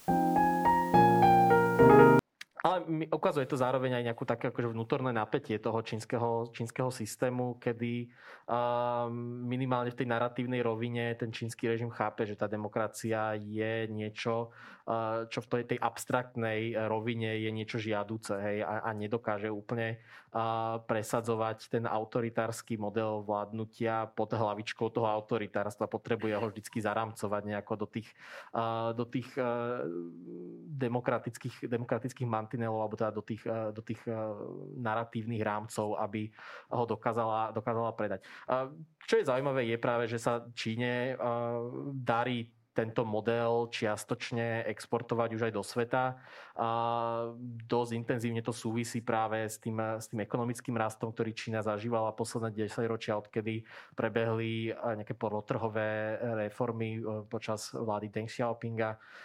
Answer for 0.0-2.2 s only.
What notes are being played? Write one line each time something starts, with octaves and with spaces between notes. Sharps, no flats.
F3 C4 D#4 G5
G#5
A#5
A#2 F3 A#3 C#4 G#5
G5
A#4
C3 D#3 A#3 A#4
G#4
A#4